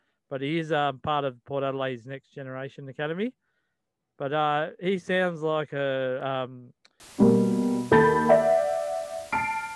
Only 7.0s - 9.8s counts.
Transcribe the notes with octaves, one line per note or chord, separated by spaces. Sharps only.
B2 G3 A#3
D#2 A4 B5 G6 A6
D5 E5 F#5
A5 F6 C7 D7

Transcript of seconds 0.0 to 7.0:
but he is um, part of Port Adelaide's Next Generation Academy. But uh, he sounds like a um,